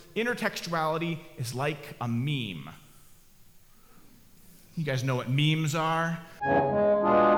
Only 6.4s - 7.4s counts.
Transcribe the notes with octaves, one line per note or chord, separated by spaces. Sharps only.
E2 G2 C#3 G#5
G#3
B2 G#3 D4 F4 G#4